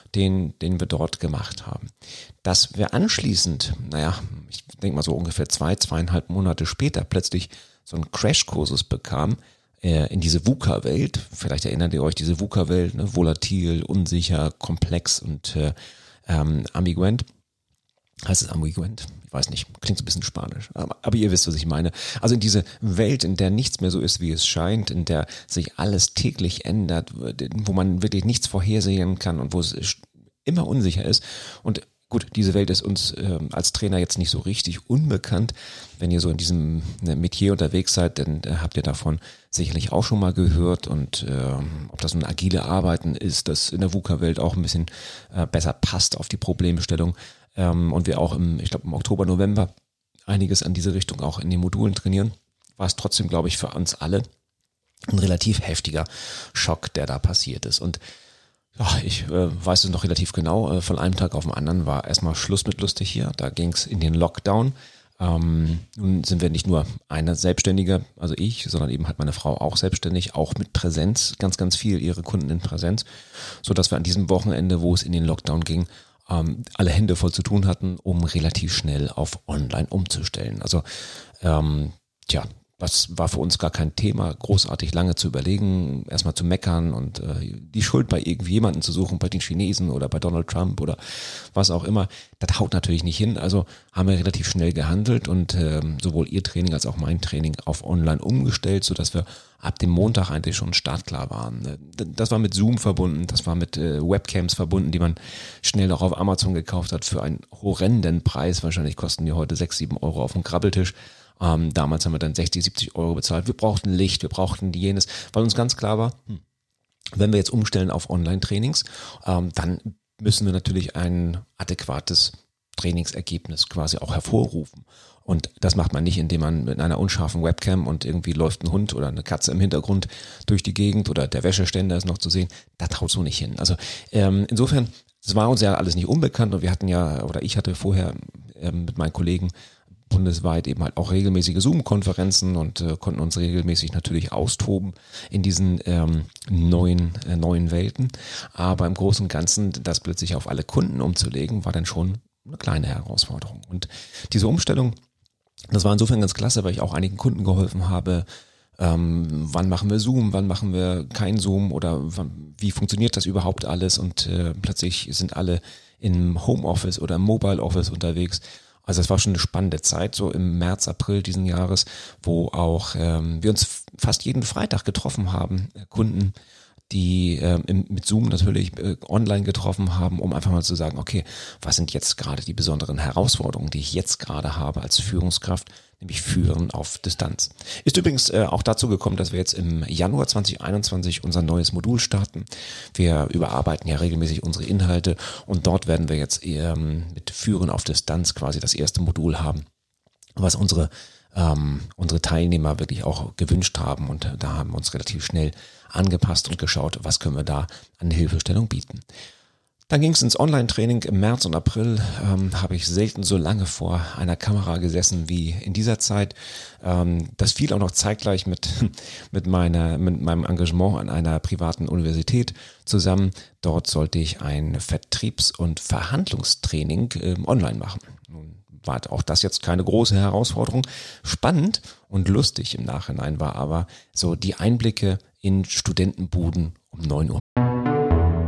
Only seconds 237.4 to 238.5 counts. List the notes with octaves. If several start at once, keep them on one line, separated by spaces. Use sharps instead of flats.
B2
D3
E2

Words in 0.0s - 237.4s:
den, den wir dort gemacht haben. Dass wir anschließend, naja, ich denke mal so ungefähr zwei, zweieinhalb Monate später plötzlich so einen Crashkursus bekamen, in diese VUCA-Welt. Vielleicht erinnert ihr euch diese VUCA-Welt, ne? volatil, unsicher, komplex und äh, ähm, ambiguent. Heißt es ambiguent? Ich weiß nicht, klingt so ein bisschen spanisch. Aber, aber ihr wisst, was ich meine. Also in diese Welt, in der nichts mehr so ist, wie es scheint, in der sich alles täglich ändert, wo man wirklich nichts vorhersehen kann und wo es immer unsicher ist. Und Gut, diese Welt ist uns äh, als Trainer jetzt nicht so richtig unbekannt. Wenn ihr so in diesem ne, Metier unterwegs seid, dann äh, habt ihr davon sicherlich auch schon mal gehört. Und äh, ob das ein agile Arbeiten ist, das in der VUCA-Welt auch ein bisschen äh, besser passt auf die Problemstellung. Ähm, und wir auch im, ich glaube, im Oktober, November einiges an diese Richtung auch in den Modulen trainieren, war es trotzdem, glaube ich, für uns alle ein relativ heftiger Schock, der da passiert ist. Und ja, ich äh, weiß es noch relativ genau. Äh, von einem Tag auf den anderen war erstmal Schluss mit lustig hier. Da ging es in den Lockdown. Ähm, nun sind wir nicht nur eine Selbstständige, also ich, sondern eben hat meine Frau auch selbstständig, auch mit Präsenz, ganz, ganz viel ihre Kunden in Präsenz, so dass wir an diesem Wochenende, wo es in den Lockdown ging, ähm, alle Hände voll zu tun hatten, um relativ schnell auf Online umzustellen. Also ähm, tja, das war für uns gar kein Thema, großartig lange zu überlegen, erstmal zu meckern und äh, die Schuld bei irgendwie jemanden zu suchen, bei den Chinesen oder bei Donald Trump oder was auch immer. Das haut natürlich nicht hin. Also haben wir relativ schnell gehandelt und äh, sowohl ihr Training als auch mein Training auf online umgestellt, so dass wir ab dem Montag eigentlich schon startklar waren. Das war mit Zoom verbunden, das war mit äh, Webcams verbunden, die man schnell auch auf Amazon gekauft hat für einen horrenden Preis. Wahrscheinlich kosten die heute sechs, sieben Euro auf dem Krabbeltisch. Ähm, damals haben wir dann 60, 70 Euro bezahlt. Wir brauchten Licht, wir brauchten jenes, weil uns ganz klar war, hm, wenn wir jetzt umstellen auf Online-Trainings, ähm, dann müssen wir natürlich ein adäquates Trainingsergebnis quasi auch hervorrufen. Und das macht man nicht, indem man mit einer unscharfen Webcam und irgendwie läuft ein Hund oder eine Katze im Hintergrund durch die Gegend oder der Wäscheständer ist noch zu sehen. Das haut so nicht hin. Also ähm, insofern, es war uns ja alles nicht unbekannt und wir hatten ja, oder ich hatte vorher ähm, mit meinen Kollegen bundesweit eben halt auch regelmäßige Zoom-Konferenzen und äh, konnten uns regelmäßig natürlich austoben in diesen ähm, neuen, äh, neuen Welten. Aber im Großen und Ganzen, das plötzlich auf alle Kunden umzulegen, war dann schon eine kleine Herausforderung. Und diese Umstellung, das war insofern ganz klasse, weil ich auch einigen Kunden geholfen habe, ähm, wann machen wir Zoom, wann machen wir kein Zoom oder wann, wie funktioniert das überhaupt alles und äh, plötzlich sind alle im Homeoffice oder im Mobile Office unterwegs also es war schon eine spannende Zeit, so im März, April diesen Jahres, wo auch ähm, wir uns fast jeden Freitag getroffen haben, äh, Kunden, die äh, mit Zoom natürlich äh, online getroffen haben, um einfach mal zu sagen, okay, was sind jetzt gerade die besonderen Herausforderungen, die ich jetzt gerade habe als Führungskraft, nämlich Führen auf Distanz. Ist übrigens äh, auch dazu gekommen, dass wir jetzt im Januar 2021 unser neues Modul starten. Wir überarbeiten ja regelmäßig unsere Inhalte und dort werden wir jetzt ähm, mit Führen auf Distanz quasi das erste Modul haben, was unsere ähm, unsere Teilnehmer wirklich auch gewünscht haben und da haben wir uns relativ schnell angepasst und geschaut, was können wir da an Hilfestellung bieten. Dann ging es ins Online-Training. Im März und April ähm, habe ich selten so lange vor einer Kamera gesessen wie in dieser Zeit. Ähm, das fiel auch noch zeitgleich mit, mit, meiner, mit meinem Engagement an einer privaten Universität zusammen. Dort sollte ich ein Vertriebs- und Verhandlungstraining ähm, online machen. Nun war auch das jetzt keine große Herausforderung. Spannend und lustig im Nachhinein war aber so die Einblicke in Studentenbuden um neun Uhr